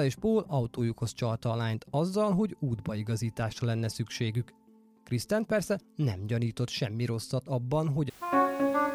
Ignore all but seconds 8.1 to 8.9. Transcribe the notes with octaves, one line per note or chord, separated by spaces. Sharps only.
F4
C#4 F#4
C#4
D4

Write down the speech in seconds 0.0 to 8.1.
és Paul autójukhoz csalta a lányt azzal, hogy útbaigazításra lenne szükségük. Kristen persze nem gyanított semmi rosszat abban, hogy